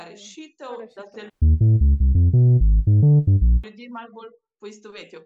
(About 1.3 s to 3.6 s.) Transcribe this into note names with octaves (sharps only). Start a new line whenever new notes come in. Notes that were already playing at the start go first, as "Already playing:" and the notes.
D#2
A2
C#2
C2
F2
B2
G#1
G#2
D3
G2
A#1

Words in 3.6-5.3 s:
ljudje mal bolj poistovetijo.